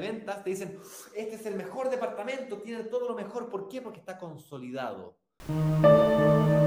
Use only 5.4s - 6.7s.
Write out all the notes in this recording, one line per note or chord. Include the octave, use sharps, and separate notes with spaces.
D#3
A3 D5
D#3